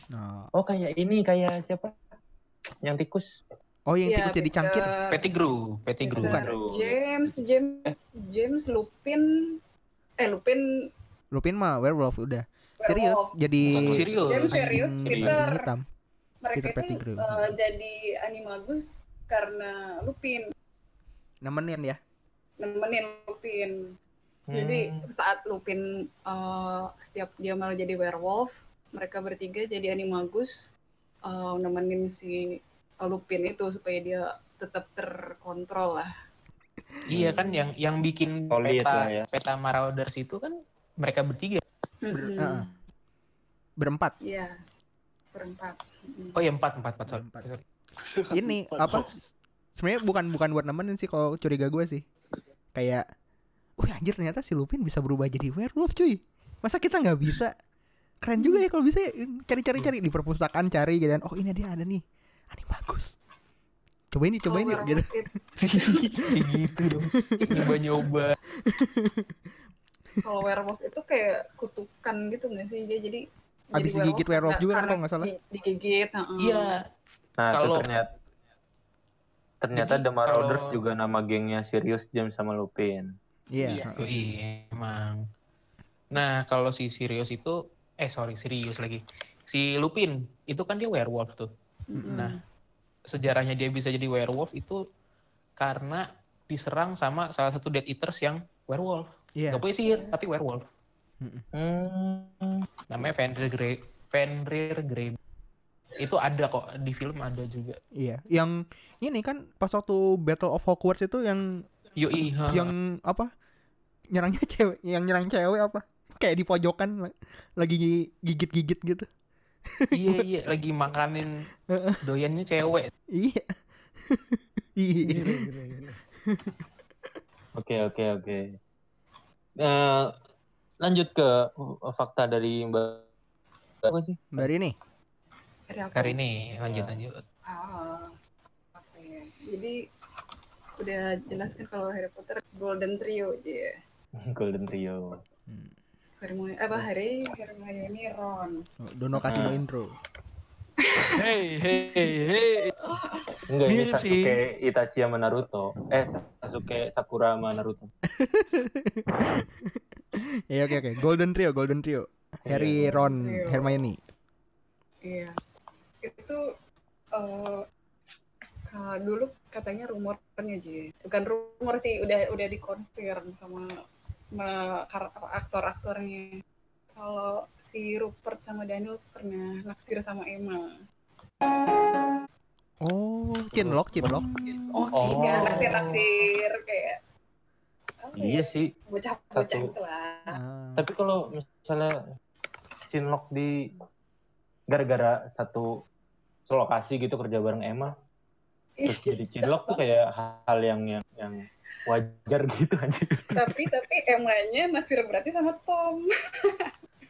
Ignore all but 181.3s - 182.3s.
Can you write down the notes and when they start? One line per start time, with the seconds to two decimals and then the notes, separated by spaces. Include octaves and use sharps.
181.41 C#4 G#5
181.67 G#4 G#5
181.94 C#4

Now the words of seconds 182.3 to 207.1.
Oh, Cinlok, Cinlok. Oh, Oh. Iya, naksir-naksir kayak ya, Iya sih. bocah-bocah Satu. gitu lah. Ah. Tapi kalau misalnya Shinlock di gara-gara satu lokasi gitu kerja bareng Emma, terus jadi Shinlock tuh kayak hal yang yang yang wajar gitu anjir. tapi tapi Emma-nya naksir berarti sama Tom.